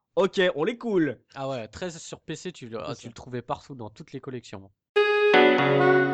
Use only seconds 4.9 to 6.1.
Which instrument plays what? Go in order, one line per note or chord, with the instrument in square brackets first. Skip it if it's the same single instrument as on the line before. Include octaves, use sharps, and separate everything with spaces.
[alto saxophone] G#4
[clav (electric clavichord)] F#3 B3 D4
C#3
[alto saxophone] F#4